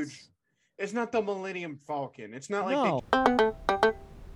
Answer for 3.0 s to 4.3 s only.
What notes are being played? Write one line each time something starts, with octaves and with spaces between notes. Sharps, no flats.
C4
B3
A3
G3
A3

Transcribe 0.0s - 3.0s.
huge- it's not the Millennium Falcon. It's not like No.